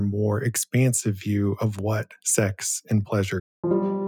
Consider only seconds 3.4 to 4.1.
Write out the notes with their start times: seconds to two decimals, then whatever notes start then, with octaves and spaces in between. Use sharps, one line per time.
3.64 F3
3.71 G3